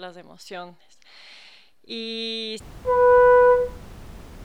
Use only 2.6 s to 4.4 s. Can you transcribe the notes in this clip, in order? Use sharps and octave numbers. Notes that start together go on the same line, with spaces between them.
B4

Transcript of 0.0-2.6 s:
las emociones. Y